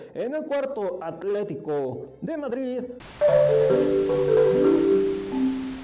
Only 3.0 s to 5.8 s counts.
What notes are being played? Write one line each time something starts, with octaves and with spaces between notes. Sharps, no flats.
D5
D3 C5 E5
A4 C5
C5
F3 B3 D4 G4 B4
D3 G4 B4
A4
G4 B4
F3 B3 D4
E4 G4
G3
C4